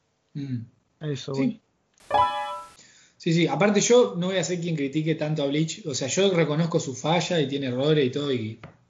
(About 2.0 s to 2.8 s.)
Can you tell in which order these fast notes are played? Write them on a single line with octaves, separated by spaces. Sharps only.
D5 G#5 B5 E6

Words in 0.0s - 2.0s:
Mm. Eso, Sí.